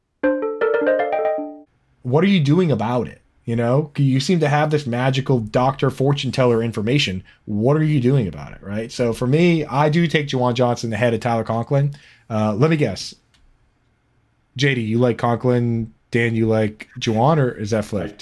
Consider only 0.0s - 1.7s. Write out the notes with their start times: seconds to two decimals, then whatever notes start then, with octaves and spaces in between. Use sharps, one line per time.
0.23 D4 C5
0.42 A4
0.61 A4 A#4 D5
0.74 A#4 D5
0.81 D4
0.87 C5 D#5
0.99 A4 D5 F5
1.12 D#5 G5
1.19 A4
1.25 D#5 G5
1.38 D4